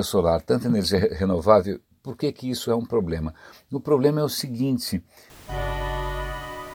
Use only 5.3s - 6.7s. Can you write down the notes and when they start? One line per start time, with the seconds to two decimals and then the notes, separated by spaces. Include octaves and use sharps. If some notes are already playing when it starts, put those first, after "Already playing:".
5.48 G1 C#3 D4 F#4 D#5 F#5 B5